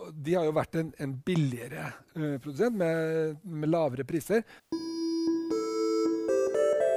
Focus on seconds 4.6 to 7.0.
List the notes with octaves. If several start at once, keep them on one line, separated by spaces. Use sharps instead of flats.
E4
E4 A4
G4 C5
A4 D5
C5 E5